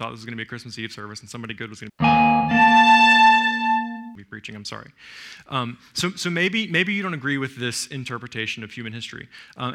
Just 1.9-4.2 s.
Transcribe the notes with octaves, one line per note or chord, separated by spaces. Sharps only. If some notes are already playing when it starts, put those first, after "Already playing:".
D#2 A#3 G#5
A#3 A5